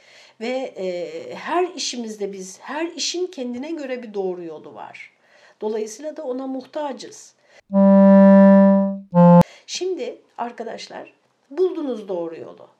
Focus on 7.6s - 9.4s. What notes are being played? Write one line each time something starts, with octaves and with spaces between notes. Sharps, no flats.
G3
F3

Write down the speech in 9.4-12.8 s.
Şimdi arkadaşlar buldunuz doğru yolu.